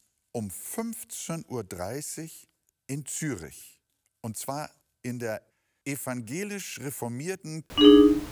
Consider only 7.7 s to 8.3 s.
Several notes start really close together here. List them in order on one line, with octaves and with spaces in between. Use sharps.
D4 G#4 D#4